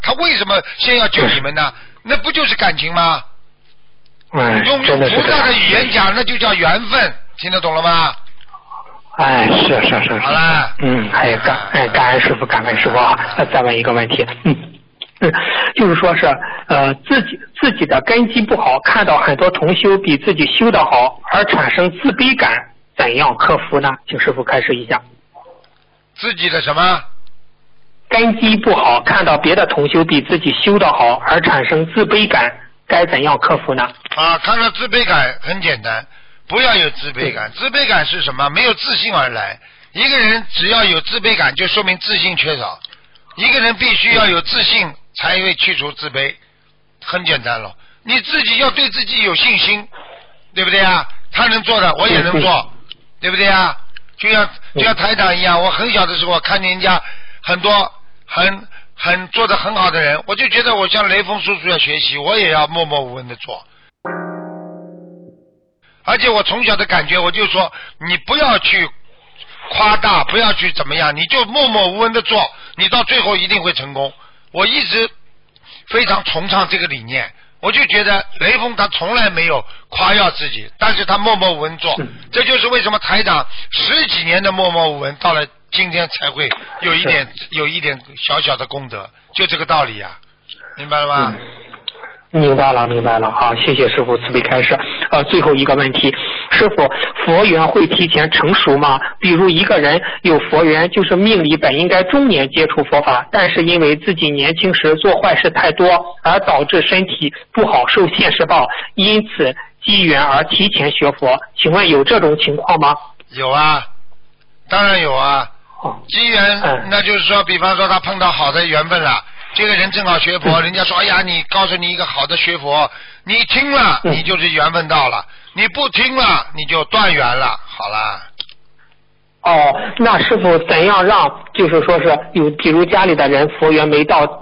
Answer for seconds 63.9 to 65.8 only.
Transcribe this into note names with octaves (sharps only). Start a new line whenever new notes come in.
F3 F#3 G#3 D#4 G4